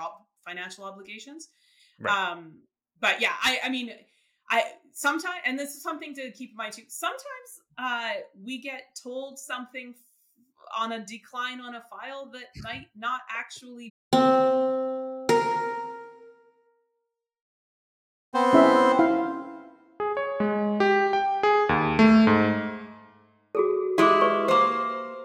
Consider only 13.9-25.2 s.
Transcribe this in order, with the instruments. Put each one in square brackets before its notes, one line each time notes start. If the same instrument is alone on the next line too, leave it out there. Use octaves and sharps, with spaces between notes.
[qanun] C4
A#4
[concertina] B3 C4 C5
[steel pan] C#4 E4 E5
E4 F5
[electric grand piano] G#4
C#5
G#3
G4
G5
G#4
D#2
A3
G#2
[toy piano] F#4 G#4 A4
[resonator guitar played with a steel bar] G#3 E4 [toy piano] G4 D6
[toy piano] B4 C#6
[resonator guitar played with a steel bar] A#3 C5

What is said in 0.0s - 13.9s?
ob- financial obligations. Right. Um, but yeah, I, I mean, I sometimes, and this is something to keep in mind too. Sometimes uh, we get told something on a decline on a file that might not actually